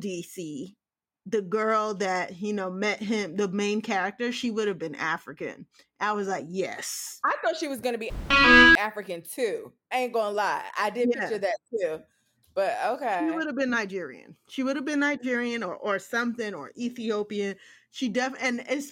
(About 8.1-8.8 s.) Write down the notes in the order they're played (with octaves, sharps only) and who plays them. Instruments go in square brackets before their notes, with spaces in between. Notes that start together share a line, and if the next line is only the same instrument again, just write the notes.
[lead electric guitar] C#4
[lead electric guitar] B3 [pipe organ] E4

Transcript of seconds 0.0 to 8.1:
DC, the girl that you know met him, the main character, she would have been African. I was like, yes, I thought she was gonna be